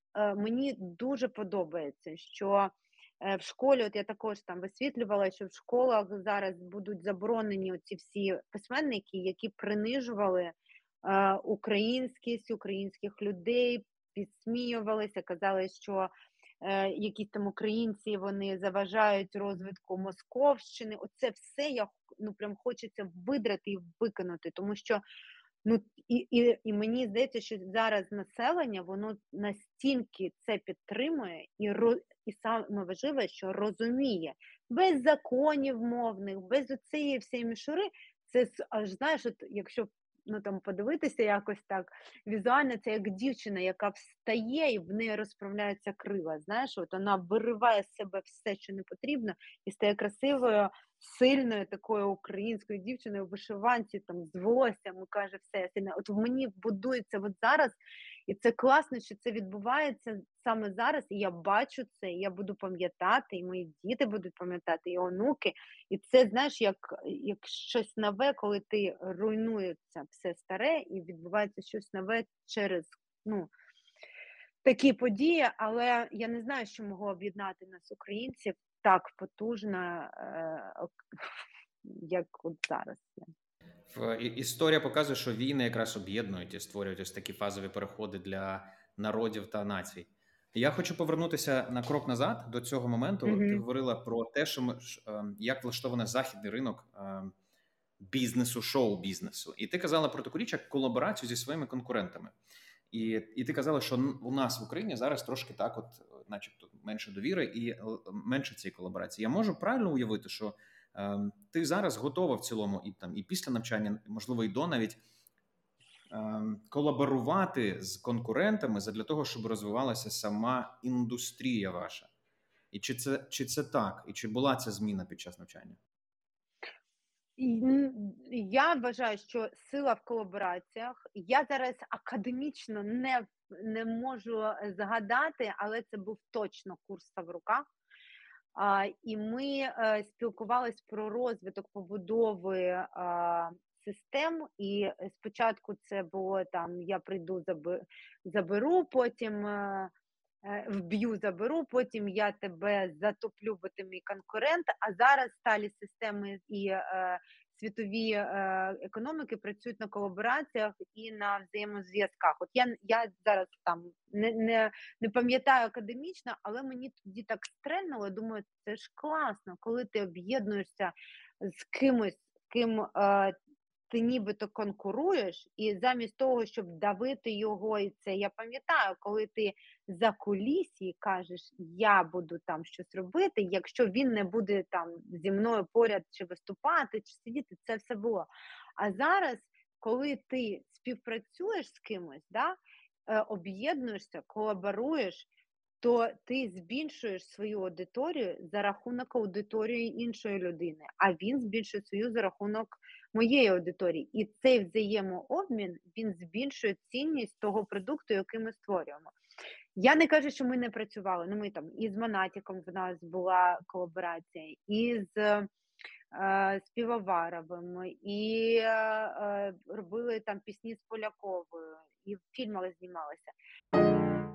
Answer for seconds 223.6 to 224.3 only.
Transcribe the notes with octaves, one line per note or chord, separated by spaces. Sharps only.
F2 D3 F3 G#3 D#5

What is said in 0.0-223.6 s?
е, мені дуже подобається, що Е, в школі, от я також там висвітлювала, що в школах зараз будуть заборонені оці всі письменники, які принижували е, українськість українських людей, підсміювалися, казали, що е, якісь там українці вони заважають розвитку Московщини. Оце все я ну прям хочеться видрати і викинути, тому що Ну і і, і мені здається, що зараз населення воно настільки це підтримує, і і саме важливе, що розуміє. Без законів мовних, без цієї всієї мішури, це аж знаєш, от якщо ну там подивитися якось так візуально, це як дівчина, яка встає і в неї розправляється крила. Знаєш, от вона вириває з себе все, що не потрібно, і стає красивою, сильною такою українською дівчиною в вишиванці, там з волоссям, каже, все я сильна. От в мені будується от зараз, і це класно, що це відбувається саме зараз. І я бачу це, і я буду пам'ятати, і мої діти будуть пам'ятати, і онуки. І це знаєш, як як щось нове, коли ти руйнується все старе, і відбувається щось нове через ну. Такі події, але я не знаю, що могло об'єднати нас, українців, так потужна, е, як от зараз. Історія показує, що війни якраз об'єднують і створюють ось такі фазові переходи для народів та націй. Я хочу повернутися на крок назад до цього моменту. Mm-hmm. Ти говорила про те, що ми е, як влаштований західний ринок е, бізнесу, шоу-бізнесу, і ти казала про таку річ, як колаборацію зі своїми конкурентами. І і ти казала, що у нас в Україні зараз трошки так, от, начебто, менше довіри і е, менше цієї колаборації. Я можу правильно уявити, що е, ти зараз готова в цілому, і там і після навчання, можливо, і до навіть колаборувати з конкурентами для того, щоб розвивалася сама індустрія ваша. І чи це чи це так, і чи була ця зміна під час навчання? Я вважаю, що сила в колабораціях. Я зараз академічно не не можу згадати, але це був точно курс в руках. А, І ми е, спілкувалися про розвиток побудови а, систем. І спочатку це було там: я прийду, заберу, потім е, Е, вб'ю, заберу, потім я тебе затоплю, бо ти мій конкурент. А зараз сталі системи і е, світові економіки працюють на колабораціях і на взаємозв'язках. От я я зараз там не не, не пам'ятаю академічно, але мені тоді так стрельнуло. Думаю, це ж класно, коли ти об'єднуєшся з кимось, ким ти нібито конкуруєш, і замість того, щоб давити його, і це я пам'ятаю, коли ти за кулісі кажеш, я буду там щось робити, якщо він не буде там зі мною поряд чи виступати, чи сидіти, це все було. А зараз, коли ти співпрацюєш з кимось, да, е, об'єднуєшся, колаборуєш то ти збільшуєш свою аудиторію за рахунок аудиторії іншої людини, а він збільшує свою за рахунок моєї аудиторії. І цей взаємообмін він збільшує цінність того продукту, який ми створюємо. Я не кажу, що ми не працювали. Ну, ми там і з Монатіком в нас була колаборація, і з е, Співоваровим, і е, е, робили там пісні з Поляковою, і в фільмах знімалися.